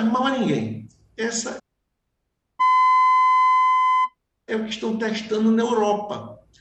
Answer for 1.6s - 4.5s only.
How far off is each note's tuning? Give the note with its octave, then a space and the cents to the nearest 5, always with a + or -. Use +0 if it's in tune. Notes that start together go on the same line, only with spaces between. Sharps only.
C6 -45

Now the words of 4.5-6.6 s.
é o que estão testando na Europa.